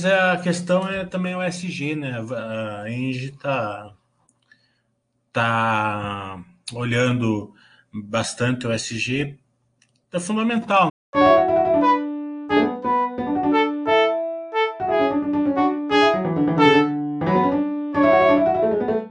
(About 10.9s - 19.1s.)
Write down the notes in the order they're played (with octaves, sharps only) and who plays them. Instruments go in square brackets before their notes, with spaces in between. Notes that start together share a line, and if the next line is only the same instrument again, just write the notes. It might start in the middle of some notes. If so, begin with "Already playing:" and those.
[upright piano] D4 [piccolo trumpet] C#5
[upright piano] F#4
E4
F#4
E4
F#4
E4
D4
[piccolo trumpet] B4
[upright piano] D4 [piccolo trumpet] G#4
[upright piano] A3
B3
[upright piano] B3 [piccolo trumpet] B4
[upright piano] B3
D4
F#4
D4
[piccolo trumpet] A4
[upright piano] E4 [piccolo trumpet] A4
[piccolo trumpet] A4
[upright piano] F#4
[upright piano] E4 [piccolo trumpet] G#4
[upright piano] C#4
D4
D4
D4
C#4
[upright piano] D4 [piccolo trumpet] F#4
[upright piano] D4 [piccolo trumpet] G#4
[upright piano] E4
F#3
E3
D3
E3
[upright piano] D3 [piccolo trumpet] A4
[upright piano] C#3
D3
E3
[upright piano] F#3 [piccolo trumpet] B4
[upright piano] B3
C#4
D4
[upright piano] D4 [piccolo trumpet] C#5
[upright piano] E4
F#4
E4
D4
E4
F#4
E4
A3
G#3
B3
A3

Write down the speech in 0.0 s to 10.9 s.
é, a questão é também o SG, né? A Engie tá, tá olhando bastante o SG. É fundamental,